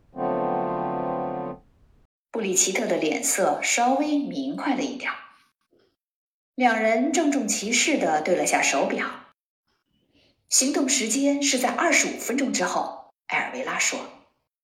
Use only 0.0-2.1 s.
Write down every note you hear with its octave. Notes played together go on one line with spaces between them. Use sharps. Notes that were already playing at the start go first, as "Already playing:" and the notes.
D3 F3 F#3 A3 B3 C4